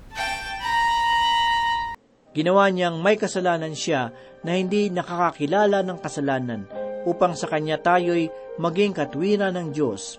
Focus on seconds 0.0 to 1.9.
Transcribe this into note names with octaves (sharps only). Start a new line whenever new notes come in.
G5 A5
A#5 B5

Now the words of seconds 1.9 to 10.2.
Ginawa niyang may kasalanan siya na hindi nakakakilala ng kasalanan upang sa kanya tayo'y maging katwiran ng Diyos.